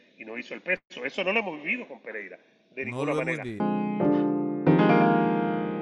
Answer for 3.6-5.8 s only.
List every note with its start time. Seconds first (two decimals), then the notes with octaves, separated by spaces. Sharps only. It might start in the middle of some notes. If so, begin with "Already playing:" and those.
Already playing: D3 F3 G#3 C4 F4 C5
4.00 D3 F3 G#3 D4 G4 D5
4.67 D3 D#3 F3 C4 G4
4.79 G#3
4.89 A#3
5.01 A#3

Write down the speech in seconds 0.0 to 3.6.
y no hizo el peso. Eso no lo hemos vivido con Pereira, de ninguna manera.